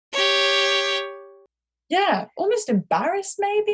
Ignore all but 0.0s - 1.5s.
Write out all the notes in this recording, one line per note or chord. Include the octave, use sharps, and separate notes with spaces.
G4 C#5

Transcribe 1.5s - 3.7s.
yeah, almost embarrassed, maybe.